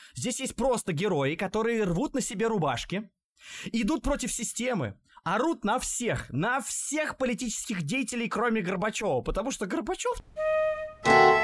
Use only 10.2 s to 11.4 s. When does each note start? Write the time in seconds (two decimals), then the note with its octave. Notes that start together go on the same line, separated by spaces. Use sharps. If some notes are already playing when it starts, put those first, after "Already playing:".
10.37 D#5
11.05 D#2 C#4 F#4 A4 E5 C6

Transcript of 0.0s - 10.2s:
Здесь есть просто герои, которые рвут на себе рубашки, идут против системы, орут на всех, на всех политических деятелей, кроме Горбачева, потому что Горбачев